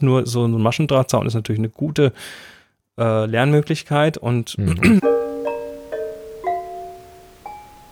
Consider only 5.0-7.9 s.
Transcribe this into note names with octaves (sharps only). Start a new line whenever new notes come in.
C#4 G#4 A#4 D5
D5 A#5
A4 C#5 D#5
F#4 F5
G#5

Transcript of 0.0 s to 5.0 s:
Nur so ein Maschendrahtzaun ist natürlich eine gute äh, Lernmöglichkeit und Hm.